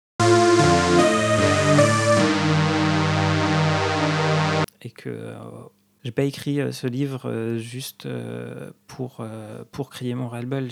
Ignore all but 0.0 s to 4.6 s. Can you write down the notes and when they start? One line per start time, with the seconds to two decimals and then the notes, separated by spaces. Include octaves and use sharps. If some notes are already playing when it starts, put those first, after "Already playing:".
0.19 A2 F4
0.59 F2 D3 F4
0.99 A2 D#5
1.38 G2 D3
1.77 A2 D5
2.17 G2 D#3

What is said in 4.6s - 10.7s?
et que j'ai pas écrit ce livre juste pour pour crier mon ras-le-bol.